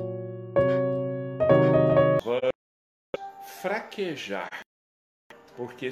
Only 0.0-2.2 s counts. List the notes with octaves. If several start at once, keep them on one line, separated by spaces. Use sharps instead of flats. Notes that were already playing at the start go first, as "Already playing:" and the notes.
Already playing: A#2 F#3 C#5
C3 F#3 C#5
D#5
C3 D#3 F#3 C#5
D#5
D#5
C#5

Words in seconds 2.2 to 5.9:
vamos fraquejar, porque